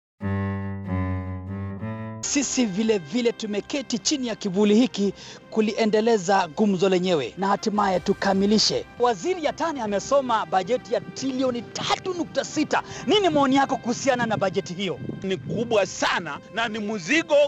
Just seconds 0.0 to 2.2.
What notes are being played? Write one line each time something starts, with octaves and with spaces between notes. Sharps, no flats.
G2
F#2
G2
A2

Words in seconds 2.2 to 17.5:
sisi vile vile tumeketi chini ya kivuli hiki kuliendeleza gumzo lenyewe na hatimaye tukamilishe. Waziri Yatani amesoma bajeti ya trilioni 3.6. Nini maoni yako kuhusiana na bajeti hiyo? ni kubwa sana na ni mzigo